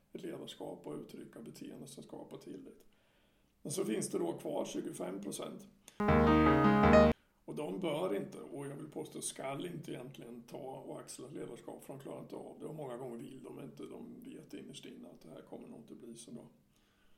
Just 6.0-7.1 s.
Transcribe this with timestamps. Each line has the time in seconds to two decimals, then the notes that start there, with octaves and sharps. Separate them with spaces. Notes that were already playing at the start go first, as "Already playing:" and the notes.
Already playing: G#3
6.08 D#2
6.27 D#4
6.46 C#3
6.64 G#3
6.83 D#2
6.93 D#5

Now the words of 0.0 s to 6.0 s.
ett ledarskap och uttrycka beteenden som skapar tillit. Men så finns det då kvar 25 procent.